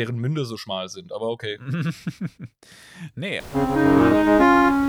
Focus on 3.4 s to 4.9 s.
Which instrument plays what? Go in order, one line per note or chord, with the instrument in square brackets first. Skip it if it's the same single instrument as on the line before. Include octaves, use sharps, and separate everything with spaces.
[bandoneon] C#3 [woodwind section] C4
[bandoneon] C#3
[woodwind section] D#4
[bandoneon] F#2
[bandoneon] A#2 [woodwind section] D#4
[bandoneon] G#3
G#3
[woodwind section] C#4 [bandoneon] F4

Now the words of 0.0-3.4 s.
deren Münde so schmal sind, aber okay. nee,